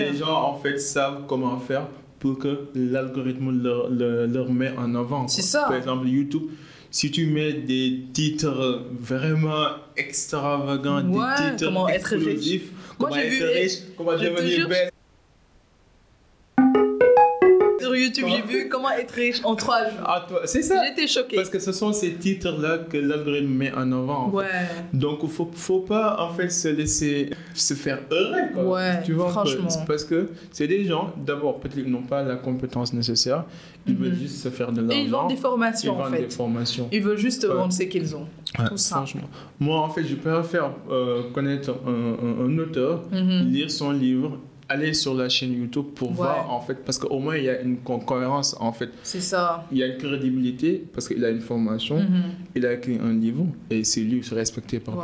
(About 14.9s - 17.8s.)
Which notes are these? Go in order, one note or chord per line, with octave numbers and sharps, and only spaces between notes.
C4
G#4
B4
G#5
F#4
G#4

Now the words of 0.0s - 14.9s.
les gens en fait savent comment faire pour que l'algorithme leur, leur, leur met en avant. C'est ça. Par exemple, YouTube, si tu mets des titres vraiment extravagants, Ouais, des titres comment être Moi, comment j'ai être vu- riche, comment devenir belle.